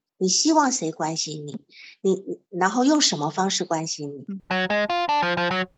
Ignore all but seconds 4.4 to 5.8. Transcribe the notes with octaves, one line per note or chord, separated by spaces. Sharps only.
F#3
G#3
F4
D4
F3
F3
F#3